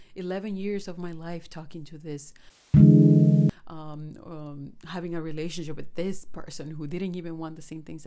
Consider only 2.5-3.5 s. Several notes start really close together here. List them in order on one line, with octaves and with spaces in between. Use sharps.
D3 G#3 E3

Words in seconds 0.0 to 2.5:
11 years of my life talking to this,